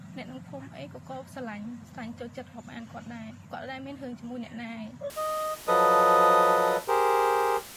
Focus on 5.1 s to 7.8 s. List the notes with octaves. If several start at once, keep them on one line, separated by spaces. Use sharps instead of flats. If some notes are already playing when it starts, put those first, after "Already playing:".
D#5
F3 F#3 A4 B4 D#5 D#6
G4 G#4 A#4 C5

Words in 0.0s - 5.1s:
អ្នកក្នុងភូមិអីក៏ក៏ស្រឡាញ់ស្រឡាញ់ចូលចិត្តរាប់អានគាត់ដែរគាត់ដែរមានរឿងជាមួយអ្នកណា